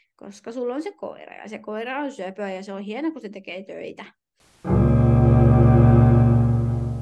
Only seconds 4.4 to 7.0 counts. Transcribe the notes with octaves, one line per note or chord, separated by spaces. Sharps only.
C#2 A#2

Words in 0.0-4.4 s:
koska sulla on se koira ja se koira on söpö ja se on hieno, kun se tekee töitä.